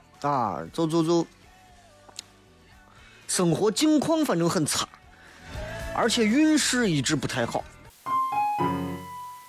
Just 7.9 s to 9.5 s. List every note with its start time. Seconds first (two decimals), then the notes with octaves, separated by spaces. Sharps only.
8.06 C6
8.32 G#5
8.59 F#2 C#3 F3 B5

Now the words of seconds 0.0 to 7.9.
啊，就就就生活境况反正很差，而且运势一直不太好，